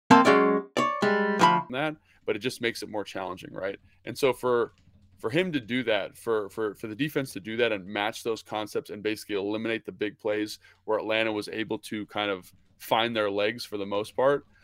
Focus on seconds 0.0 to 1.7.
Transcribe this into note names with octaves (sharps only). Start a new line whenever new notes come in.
F2 A#3 C4 A5 C6
F#3 G#3 C#4 D5
C#5 D5
G3 G#3
D2 F3 B5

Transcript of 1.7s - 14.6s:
that but it just makes it more challenging right and so for for him to do that for for for the defense to do that and match those concepts and basically eliminate the big plays where atlanta was able to kind of find their legs for the most part